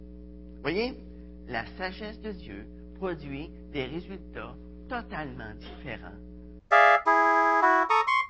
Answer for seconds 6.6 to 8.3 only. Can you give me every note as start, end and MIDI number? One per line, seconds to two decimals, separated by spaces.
6.71 6.95 68
6.71 6.95 74
6.71 6.95 76
6.71 6.95 77
7.06 7.60 64
7.06 7.60 68
7.62 7.83 64
7.62 7.83 66
7.90 8.01 69
7.90 8.01 82
7.90 8.01 85
7.90 8.01 87
8.07 8.20 84
8.07 8.20 85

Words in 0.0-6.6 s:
Voyez, la sagesse de Dieu produit des résultats totalement différents